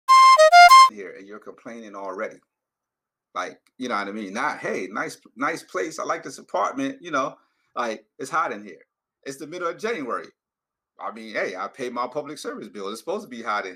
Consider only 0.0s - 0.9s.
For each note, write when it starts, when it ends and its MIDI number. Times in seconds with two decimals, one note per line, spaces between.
0.09 0.37 84
0.38 0.48 75
0.52 0.67 77
0.70 0.83 84